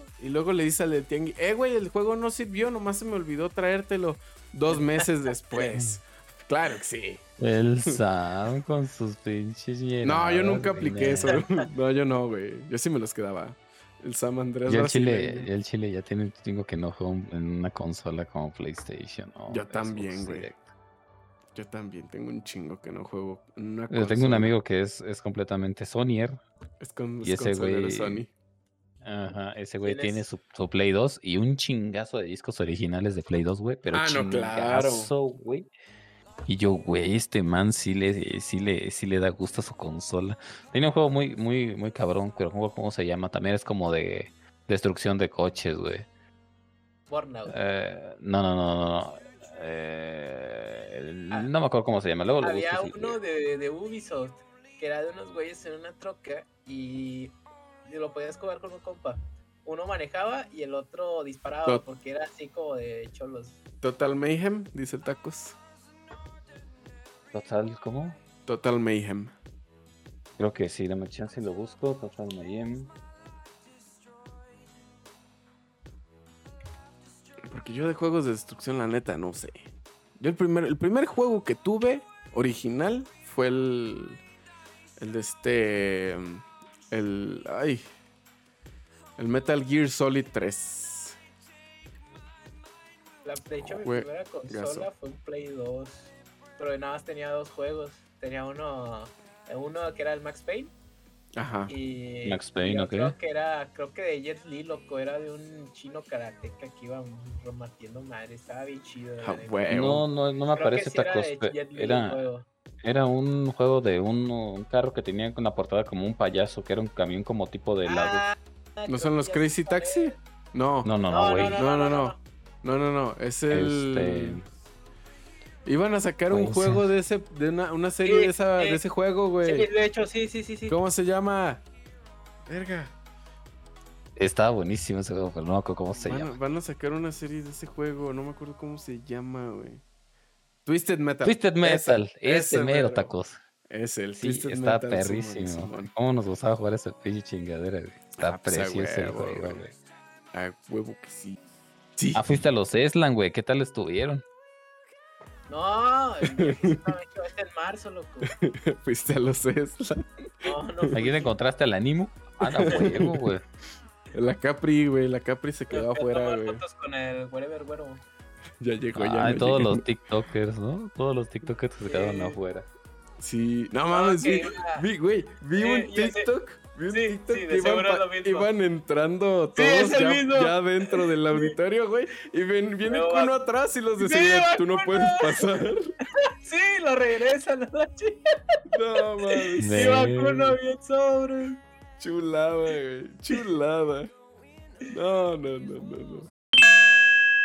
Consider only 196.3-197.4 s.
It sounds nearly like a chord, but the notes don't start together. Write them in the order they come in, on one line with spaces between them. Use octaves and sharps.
G7 E7 G#6